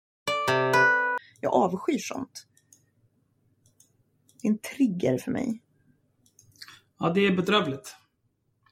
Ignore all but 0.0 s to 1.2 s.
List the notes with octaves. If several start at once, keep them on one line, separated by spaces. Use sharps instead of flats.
D5
C3
B4